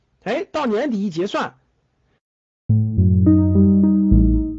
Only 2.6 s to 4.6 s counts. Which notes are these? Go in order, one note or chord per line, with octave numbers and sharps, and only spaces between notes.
A2
F#2
D#4
G3
D#4
A1